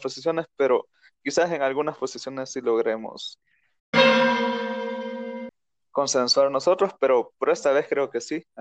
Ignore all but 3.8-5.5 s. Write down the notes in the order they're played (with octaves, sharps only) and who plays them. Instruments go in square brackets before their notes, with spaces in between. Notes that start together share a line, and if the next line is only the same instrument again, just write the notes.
[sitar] A3 A#3 C5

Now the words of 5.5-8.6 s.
consensuar nosotros, pero por esta vez creo que sí,